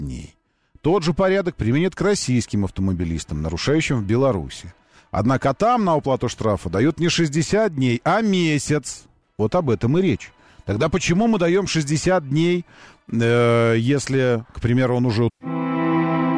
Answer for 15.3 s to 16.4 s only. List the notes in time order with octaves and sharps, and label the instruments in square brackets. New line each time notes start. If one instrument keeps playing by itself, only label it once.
[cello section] E3 C4 E4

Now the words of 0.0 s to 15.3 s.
дней. Тот же порядок применят к российским автомобилистам, нарушающим в Беларуси. Однако там на уплату штрафа дают не 60 дней, а месяц. Вот об этом и речь. Тогда почему мы даем 60 дней, э, если, к примеру, он уже